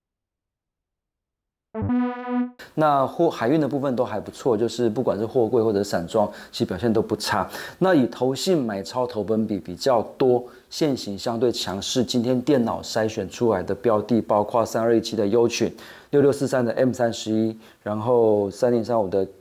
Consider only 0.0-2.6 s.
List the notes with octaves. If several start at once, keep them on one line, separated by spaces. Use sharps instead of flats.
A3
G2
B3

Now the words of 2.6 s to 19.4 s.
那货海运的部分都还不错，就是不管是货柜或者散装，其实表现都不差。那以投信买超投本比比较多。现行相对强势，今天电脑筛选出来的标的包括三二一七的优群、六六四三的 M 三十一，然后三零三五的